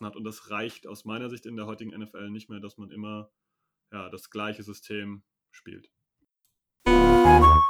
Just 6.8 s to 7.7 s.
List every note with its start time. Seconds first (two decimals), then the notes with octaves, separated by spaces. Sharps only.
6.87 D1 B3 F4
7.25 D#2 G#5
7.42 C#6